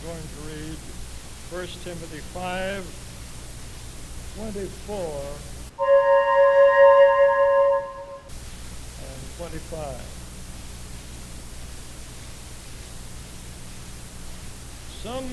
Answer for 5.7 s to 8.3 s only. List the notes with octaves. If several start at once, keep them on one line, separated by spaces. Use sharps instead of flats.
C#5 A#5 C6